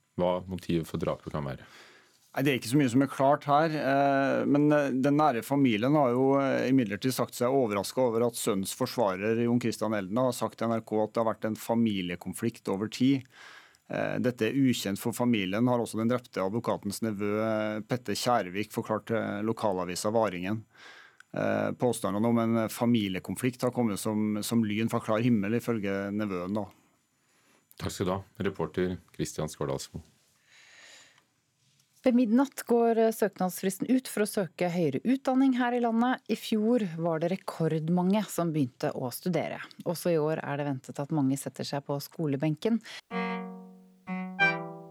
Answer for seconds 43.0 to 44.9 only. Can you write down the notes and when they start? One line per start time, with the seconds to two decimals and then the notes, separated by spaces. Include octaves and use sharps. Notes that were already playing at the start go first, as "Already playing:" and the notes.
43.11 F#3 A#3
44.07 F#3
44.40 E3 G3 G5